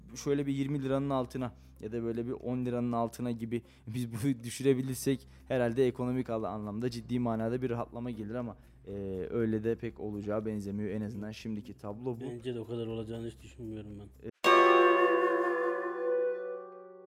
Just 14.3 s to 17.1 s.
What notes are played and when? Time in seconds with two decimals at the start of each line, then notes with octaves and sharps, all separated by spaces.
14.44 F#3 F4 G4 B4 C#5 D#5 E5